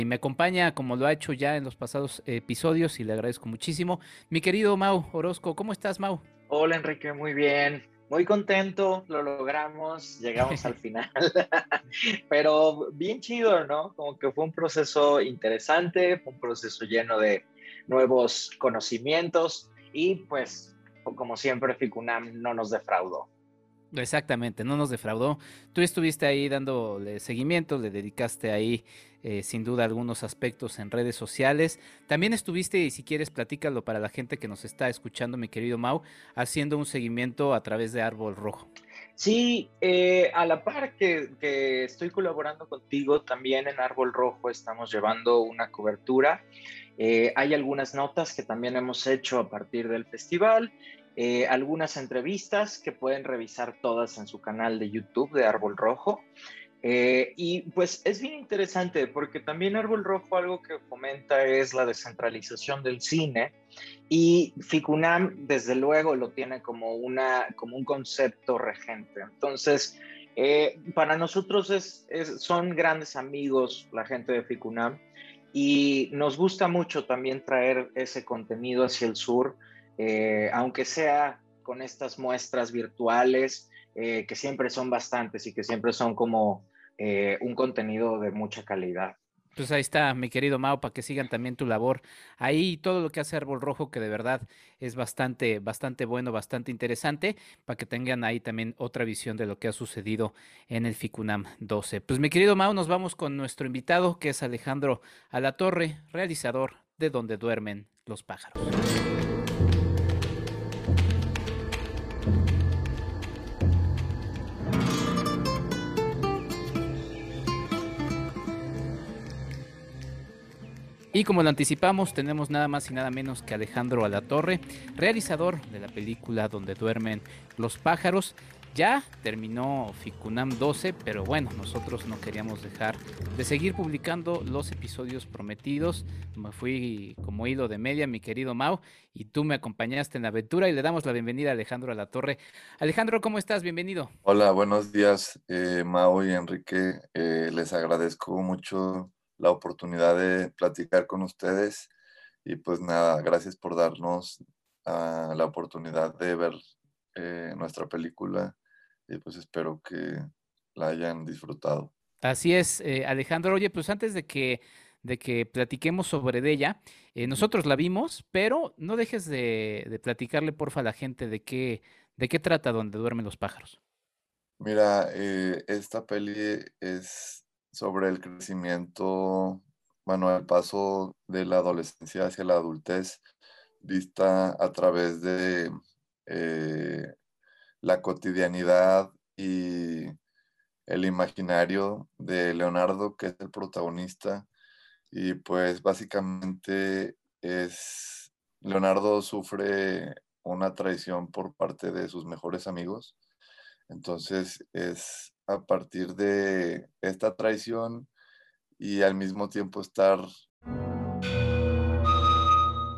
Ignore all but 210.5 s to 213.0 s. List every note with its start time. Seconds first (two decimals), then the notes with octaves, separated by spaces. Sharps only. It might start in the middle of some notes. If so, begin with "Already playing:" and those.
210.64 F#1 B3
211.23 E2 A#2 B4
212.04 D#6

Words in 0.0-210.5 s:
Y me acompaña, como lo ha hecho ya en los pasados episodios, y le agradezco muchísimo, mi querido Mau Orozco. ¿Cómo estás, Mau? Hola, Enrique, muy bien muy contento, lo logramos, llegamos al final, pero bien chido, ¿no? Como que fue un proceso interesante, fue un proceso lleno de nuevos conocimientos y pues como siempre Ficunam no nos defraudó. Exactamente, no nos defraudó. Tú estuviste ahí dándole seguimiento, le dedicaste ahí eh, sin duda algunos aspectos en redes sociales. También estuviste, y si quieres platícalo para la gente que nos está escuchando, mi querido Mau, haciendo un seguimiento a través de Árbol Rojo. Sí, eh, a la par que, que estoy colaborando contigo, también en Árbol Rojo estamos llevando una cobertura. Eh, hay algunas notas que también hemos hecho a partir del festival eh, algunas entrevistas que pueden revisar todas en su canal de YouTube de Árbol Rojo. Eh, y pues es bien interesante porque también Árbol Rojo algo que fomenta es la descentralización del cine y Ficunam desde luego lo tiene como, una, como un concepto regente. Entonces, eh, para nosotros es, son grandes amigos la gente de Ficunam y nos gusta mucho también traer ese contenido hacia el sur. Eh, aunque sea con estas muestras virtuales, eh, que siempre son bastantes y que siempre son como eh, un contenido de mucha calidad. Pues ahí está, mi querido Mao, para que sigan también tu labor. Ahí todo lo que hace Árbol Rojo, que de verdad es bastante, bastante bueno, bastante interesante, para que tengan ahí también otra visión de lo que ha sucedido en el FICUNAM 12. Pues mi querido Mao, nos vamos con nuestro invitado, que es Alejandro Alatorre, realizador de Donde Duermen los Pájaros. Y como lo anticipamos, tenemos nada más y nada menos que Alejandro Alatorre, realizador de la película Donde duermen los pájaros. Ya terminó Ficunam 12, pero bueno, nosotros no queríamos dejar de seguir publicando los episodios prometidos. Me fui como hilo de media, mi querido Mau, y tú me acompañaste en la aventura y le damos la bienvenida a Alejandro Alatorre. Alejandro, ¿cómo estás? Bienvenido. Hola, buenos días, eh, Mau y Enrique. Eh, les agradezco mucho la oportunidad de platicar con ustedes. Y pues nada, gracias por darnos ah, la oportunidad de ver eh, nuestra película y pues espero que la hayan disfrutado. Así es, eh, Alejandro. Oye, pues antes de que, de que platiquemos sobre ella, eh, nosotros la vimos, pero no dejes de, de, platicarle, porfa, a la gente de qué, de qué trata Donde duermen los pájaros. Mira, esta peli es sobre el crecimiento, bueno, el paso de la adolescencia hacia la adultez vista a través de eh, la cotidianidad y el imaginario de Leonardo, que es el protagonista. Y pues básicamente es, Leonardo sufre una traición por parte de sus mejores amigos. Entonces es a partir de esta traición y al mismo tiempo estar